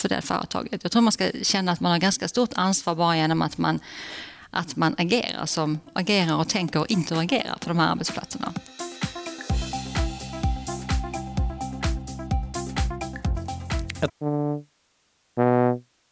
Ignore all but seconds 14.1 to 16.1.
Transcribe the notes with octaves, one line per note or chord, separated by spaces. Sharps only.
D3
B2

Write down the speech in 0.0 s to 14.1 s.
för det företaget. Jag tror man ska känna att man har ganska stort ansvar bara genom att man, att man agerar, som agerar och tänker och interagerar på de här arbetsplatserna. Jag